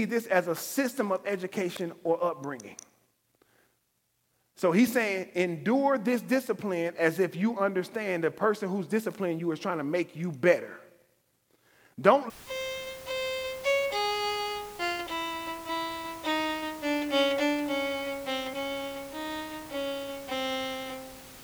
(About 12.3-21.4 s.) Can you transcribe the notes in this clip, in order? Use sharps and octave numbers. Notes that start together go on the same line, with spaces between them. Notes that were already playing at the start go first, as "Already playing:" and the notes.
C5
C5
C#5
G#4
F4
E4
E4
D#4
D4
C#4
D4
C#4
C4
C#4
D#4
C#4
C4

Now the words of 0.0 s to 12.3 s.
this as a system of education or upbringing. So he's saying, endure this discipline as if you understand the person who's disciplining you is trying to make you better. Don't